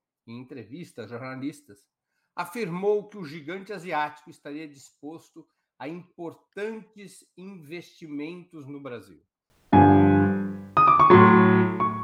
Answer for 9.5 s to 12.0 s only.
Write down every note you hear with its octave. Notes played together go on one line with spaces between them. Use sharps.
G2 D3 F3 G#5
D#6
D6
C#6
A2 F#3 C6
C#6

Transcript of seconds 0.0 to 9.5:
em entrevista a jornalistas, afirmou que o gigante asiático estaria disposto a importantes investimentos no Brasil,